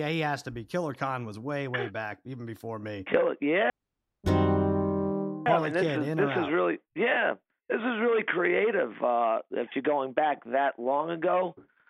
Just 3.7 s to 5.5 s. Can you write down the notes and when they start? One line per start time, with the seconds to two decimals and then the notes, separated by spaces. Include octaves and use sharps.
4.26 F#2 D#3 G3 C4 F#4